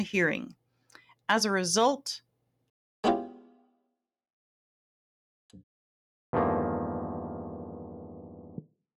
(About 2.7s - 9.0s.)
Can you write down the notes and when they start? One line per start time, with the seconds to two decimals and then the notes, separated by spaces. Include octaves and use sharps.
3.04 G#3 B3 C#4 E4 F4 G4
6.33 E2 G2 D#3 F3 A3 A#3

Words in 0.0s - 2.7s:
hearing. As a result,